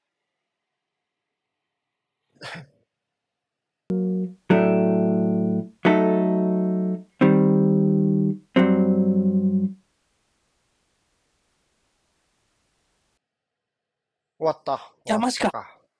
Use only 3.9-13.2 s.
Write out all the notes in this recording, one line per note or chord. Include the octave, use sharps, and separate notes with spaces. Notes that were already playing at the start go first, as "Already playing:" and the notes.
Already playing: F#3 A#3
A2 F#3 A3 D4
F#3 A3 D#4 A4
D#3 G3 C4
G2 F#3 C4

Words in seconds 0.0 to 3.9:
終